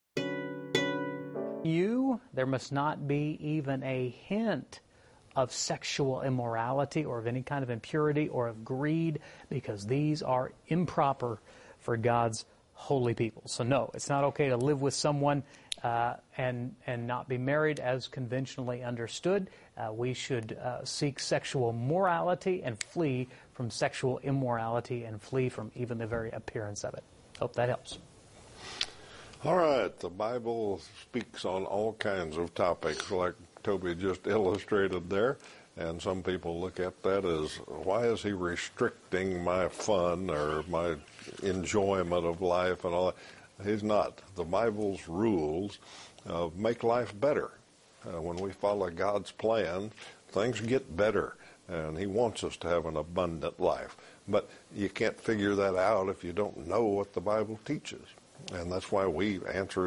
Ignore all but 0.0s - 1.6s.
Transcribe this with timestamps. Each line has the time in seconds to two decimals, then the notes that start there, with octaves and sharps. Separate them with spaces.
0.16 D3 F#3 C#4 B4
0.75 D3 F#3 C#4 B4
1.34 A3 C#4 G4 D5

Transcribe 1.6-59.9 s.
you there must not be even a hint of sexual immorality or of any kind of impurity or of greed because these are improper for God's holy people. So no, it's not okay to live with someone uh, and and not be married as conventionally understood. Uh, we should uh, seek sexual morality and flee from sexual immorality and flee from even the very appearance of it. Hope that helps. All right, the Bible speaks on all kinds of topics like Toby just illustrated there. And some people look at that as why is he restricting my fun or my enjoyment of life and all that? He's not. The Bible's rules uh, make life better. Uh, when we follow God's plan, things get better. And He wants us to have an abundant life. But you can't figure that out if you don't know what the Bible teaches. And that's why we answer